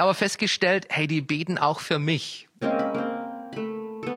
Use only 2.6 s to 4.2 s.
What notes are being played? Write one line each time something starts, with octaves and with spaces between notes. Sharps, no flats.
G#3 A#3 C4 C#4
B5
A#3 C4
A3 B5
B3 A4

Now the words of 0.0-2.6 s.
ich aber festgestellt, hey, die beten auch für mich,